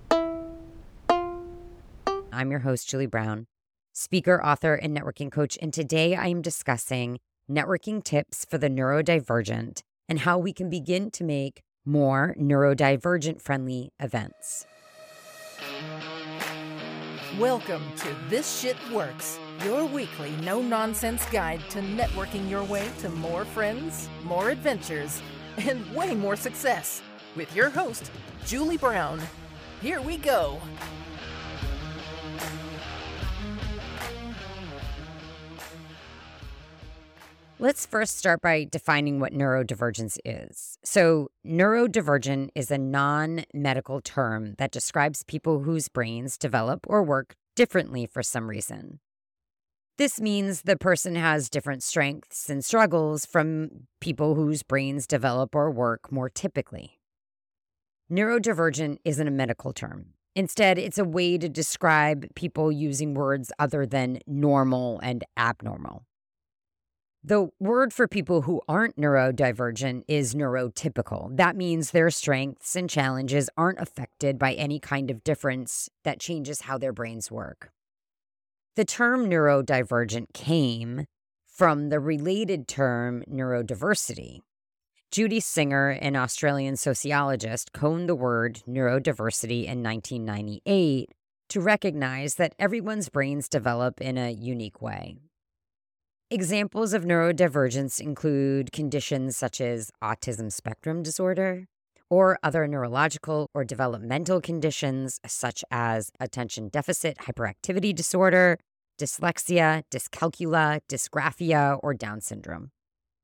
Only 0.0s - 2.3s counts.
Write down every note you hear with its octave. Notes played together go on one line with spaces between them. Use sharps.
E4
F4
G4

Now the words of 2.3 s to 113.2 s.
I'm your host, Julie Brown, speaker, author, and networking coach. And today I am discussing networking tips for the neurodivergent and how we can begin to make more neurodivergent friendly events. Welcome to This Shit Works, your weekly no nonsense guide to networking your way to more friends, more adventures, and way more success. With your host, Julie Brown. Here we go. Let's first start by defining what neurodivergence is. So, neurodivergent is a non medical term that describes people whose brains develop or work differently for some reason. This means the person has different strengths and struggles from people whose brains develop or work more typically. Neurodivergent isn't a medical term. Instead, it's a way to describe people using words other than normal and abnormal. The word for people who aren't neurodivergent is neurotypical. That means their strengths and challenges aren't affected by any kind of difference that changes how their brains work. The term neurodivergent came from the related term neurodiversity. Judy Singer, an Australian sociologist, coined the word neurodiversity in 1998 to recognize that everyone's brains develop in a unique way. Examples of neurodivergence include conditions such as autism spectrum disorder or other neurological or developmental conditions such as attention deficit hyperactivity disorder, dyslexia, dyscalculia, dysgraphia, or Down syndrome.